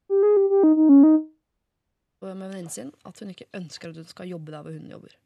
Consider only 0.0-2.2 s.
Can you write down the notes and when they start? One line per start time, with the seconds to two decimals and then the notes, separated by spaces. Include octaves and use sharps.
0.09 G4
0.23 G#4
0.37 G4
0.50 G4
0.63 D#4
0.76 D#4
0.89 C#4
1.03 D#4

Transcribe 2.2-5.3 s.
med venninnen sin at hun ikke ønsker at hun skal jobbe der hvor hun jobber.